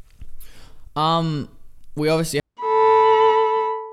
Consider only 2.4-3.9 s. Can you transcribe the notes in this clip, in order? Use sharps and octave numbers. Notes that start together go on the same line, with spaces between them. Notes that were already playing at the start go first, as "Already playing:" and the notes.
A4 B5